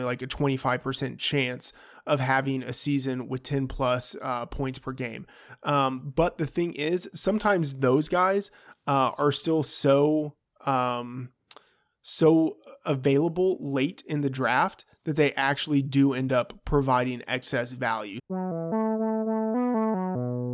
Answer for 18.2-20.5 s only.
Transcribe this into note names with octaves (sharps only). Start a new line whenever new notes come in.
F#3
E3
A3
A3
A3
B3
A3
F#3
B2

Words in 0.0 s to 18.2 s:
like a 25% chance of having a season with 10 plus uh, points per game um, but the thing is sometimes those guys uh, are still so um, so available late in the draft that they actually do end up providing excess value.